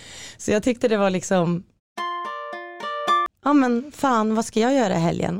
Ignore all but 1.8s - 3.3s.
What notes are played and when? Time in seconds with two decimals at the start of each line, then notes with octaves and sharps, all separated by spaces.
1.97 F4 C6
2.25 A#4 D5
2.53 F4
2.80 A#4 D5
3.07 F4 D6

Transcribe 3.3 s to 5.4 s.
ja men fan vad ska jag göra i helgen?